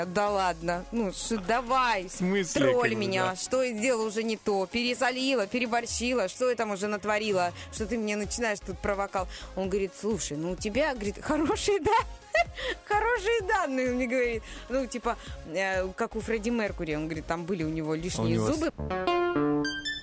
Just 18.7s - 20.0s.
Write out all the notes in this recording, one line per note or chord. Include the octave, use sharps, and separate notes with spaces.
D2
F#3
F4
D3
G6
A6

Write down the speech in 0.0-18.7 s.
Да ладно, ну давай, тролль меня. Что я сделала уже не то? Пересолила, переборщила, что я там уже натворила? Что ты мне начинаешь тут про вокал? Он говорит, слушай, ну у тебя, говорит, хороший, да? Хорошие данные, он мне говорит. Ну, типа, э, как у Фредди Меркури, он говорит, там были у него лишние него с- зубы,